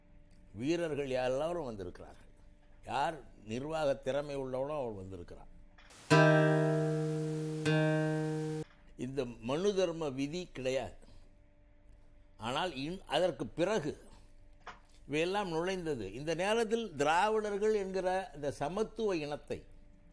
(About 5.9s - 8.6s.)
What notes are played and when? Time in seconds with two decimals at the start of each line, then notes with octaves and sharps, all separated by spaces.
6.11 D#3 E4 G4
7.65 D#3